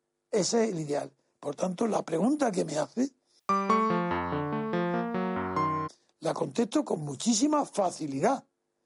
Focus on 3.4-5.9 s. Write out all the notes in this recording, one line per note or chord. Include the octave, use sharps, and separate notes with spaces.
G3 D6
A3 C#6
F3
F2
D3
A3
F3
A#3
F#3
F#2
D#3 C6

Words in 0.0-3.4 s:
Ese es el ideal. Por tanto, la pregunta que me hace